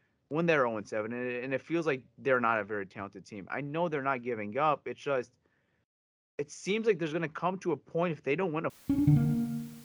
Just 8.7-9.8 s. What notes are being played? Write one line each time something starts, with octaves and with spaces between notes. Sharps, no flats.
C#4
D4
D3
A#3